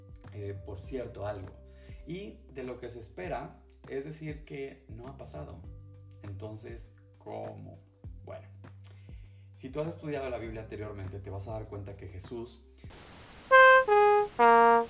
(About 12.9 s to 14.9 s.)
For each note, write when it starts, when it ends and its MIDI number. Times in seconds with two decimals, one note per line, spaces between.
13.52 13.79 72
13.88 14.22 68
14.39 14.79 58